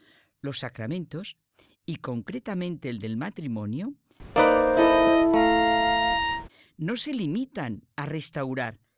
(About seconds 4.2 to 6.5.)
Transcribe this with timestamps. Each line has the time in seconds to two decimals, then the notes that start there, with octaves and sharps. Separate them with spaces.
4.36 A#3 D#4 B4 C5 D5 F#5 A#5
4.77 E4 A4 D#5
5.34 A3 F5 A#5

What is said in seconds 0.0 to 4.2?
Los sacramentos, y concretamente el del matrimonio,